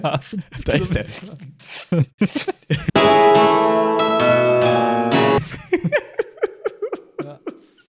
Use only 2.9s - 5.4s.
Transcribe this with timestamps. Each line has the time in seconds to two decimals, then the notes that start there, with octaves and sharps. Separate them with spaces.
2.96 E4 G#4 A#4 B4 C#5 E5
3.35 E3 A3
3.99 E5
4.20 B2
4.61 A#2 G#5
5.11 C#3 E3 F#3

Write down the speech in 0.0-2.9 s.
da? Da ist der.